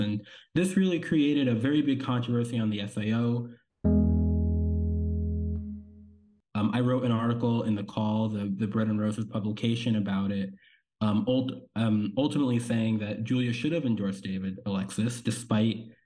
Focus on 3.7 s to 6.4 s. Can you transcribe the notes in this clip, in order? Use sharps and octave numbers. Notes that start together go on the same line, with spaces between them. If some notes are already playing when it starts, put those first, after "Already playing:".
E2 G#3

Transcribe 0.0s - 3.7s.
And this really created a very big controversy on the SIO.